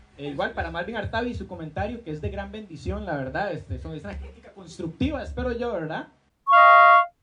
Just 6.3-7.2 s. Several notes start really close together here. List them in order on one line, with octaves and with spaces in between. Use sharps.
C#6 F5 D#5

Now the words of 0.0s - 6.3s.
Eh, igual para Marvin Artavi su comentario que es de gran bendición, la verdad. Este, son, es una crítica constructiva, espero yo, ¿verdad?